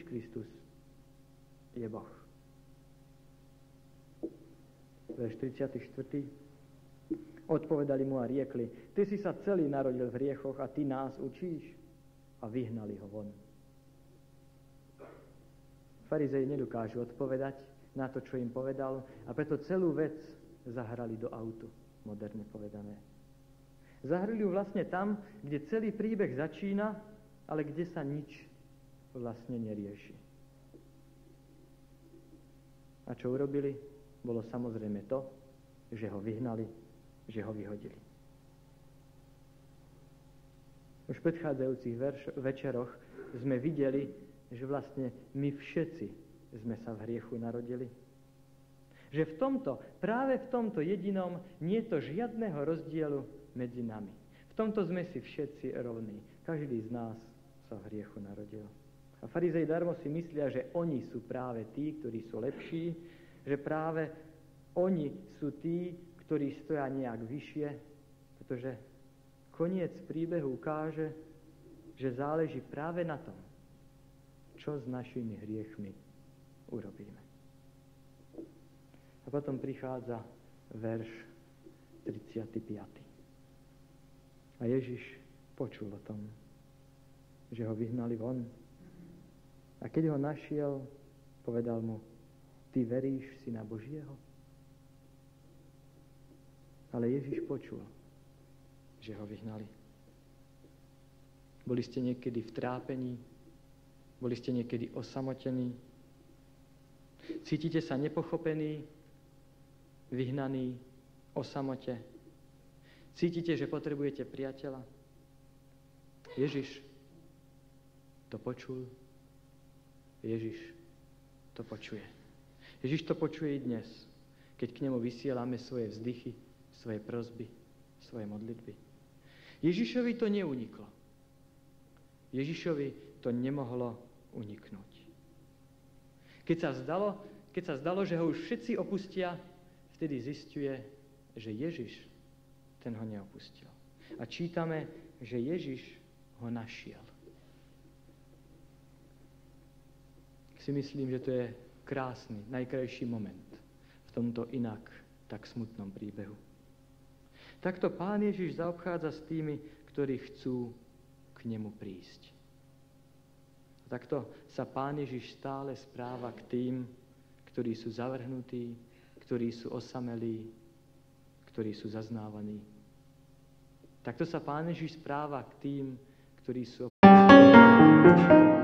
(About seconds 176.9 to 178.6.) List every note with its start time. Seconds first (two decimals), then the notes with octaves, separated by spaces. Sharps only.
177.03 G3
177.29 C#4
177.54 A#3
177.79 D#3
178.04 F3
178.30 D#4